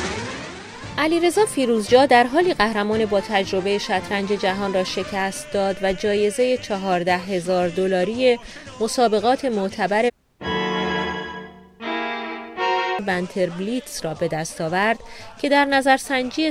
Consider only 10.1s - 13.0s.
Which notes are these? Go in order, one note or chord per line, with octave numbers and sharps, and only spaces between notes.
D#2 F#3 F4 A4 B5 G#6
A#3 E4 G4 G#4
F#4 A#4 C5 A#5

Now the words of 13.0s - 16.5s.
بنتر بلیتز را به دست آورد که در نظرسنجی